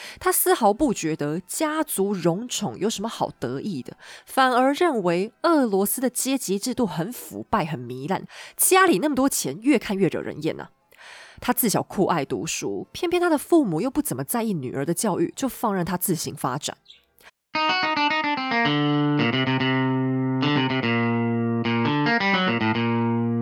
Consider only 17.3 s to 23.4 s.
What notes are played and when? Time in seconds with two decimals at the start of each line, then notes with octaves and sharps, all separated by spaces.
17.55 D#4
17.69 F#4
17.83 D#4
17.97 D4
18.10 D#4
18.24 D4
18.37 C4
18.51 A#3
18.65 D3
19.19 A#2
19.33 C3
19.47 C3
19.60 C3
20.42 D3
20.56 C3
20.70 C3
20.83 A#2
21.65 A#2
21.85 D3
22.06 A#3
22.20 G3
22.34 F#3
22.47 A#2
22.61 A2
22.75 A#2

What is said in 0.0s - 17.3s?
她丝毫不觉得家族荣宠有什么好得意的，反而认为俄罗斯的阶级制度很腐败、很糜烂，家里那么多钱，越看越惹人厌呐。她自小酷爱读书，偏偏她的父母又不怎么在意女儿的教育，就放任她自行发展。